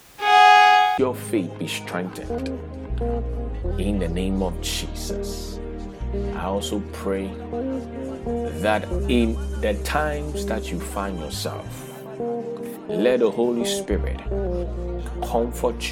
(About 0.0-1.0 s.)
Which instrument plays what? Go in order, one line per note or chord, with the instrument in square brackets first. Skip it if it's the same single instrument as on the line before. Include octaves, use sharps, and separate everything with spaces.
[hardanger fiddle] G#4 F#5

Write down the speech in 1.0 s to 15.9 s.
your faith be strengthened. In the name of Jesus. I also pray that in the times that you find yourself, let the Holy Spirit comfort